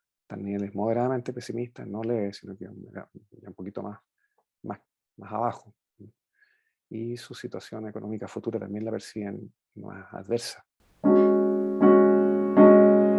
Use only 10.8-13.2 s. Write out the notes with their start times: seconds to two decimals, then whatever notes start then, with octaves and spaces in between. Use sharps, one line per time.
11.04 G#3 C#4 F#4
11.81 G#3 C#4 F#4
12.57 G#3 C#4 F#4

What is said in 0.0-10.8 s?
también es moderadamente pesimista, no lee, sino que un poquito más, más, más abajo. Y su situación económica futura también la perciben más adversa.